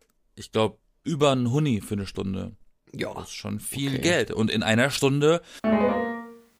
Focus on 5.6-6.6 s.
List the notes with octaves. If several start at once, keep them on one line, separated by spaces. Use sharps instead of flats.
A3
G#3
B3
A#3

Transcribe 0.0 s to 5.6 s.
ich glaube, über einen Huni für eine Stunde. Ja. Das ist schon viel Okay. Geld. Und in einer Stunde